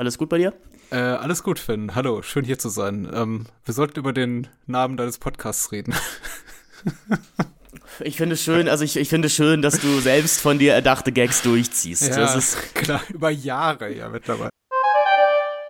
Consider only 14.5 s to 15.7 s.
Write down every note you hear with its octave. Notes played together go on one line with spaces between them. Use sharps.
C5
G#5
D5
G5
D5